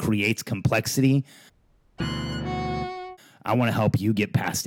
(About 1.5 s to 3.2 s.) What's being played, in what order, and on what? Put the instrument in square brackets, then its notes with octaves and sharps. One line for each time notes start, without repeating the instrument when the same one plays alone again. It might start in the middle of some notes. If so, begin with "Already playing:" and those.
[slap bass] D2 B2 E3 [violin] C6 F#6
[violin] F#4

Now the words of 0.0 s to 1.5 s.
creates complexity.